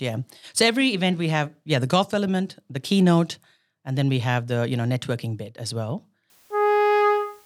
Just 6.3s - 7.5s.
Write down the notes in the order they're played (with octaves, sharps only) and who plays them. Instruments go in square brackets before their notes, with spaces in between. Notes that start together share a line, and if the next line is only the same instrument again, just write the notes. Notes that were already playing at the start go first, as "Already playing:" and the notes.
[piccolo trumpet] G#4